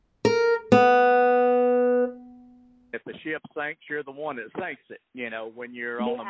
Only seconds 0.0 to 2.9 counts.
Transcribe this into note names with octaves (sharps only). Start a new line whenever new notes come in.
A#4
B3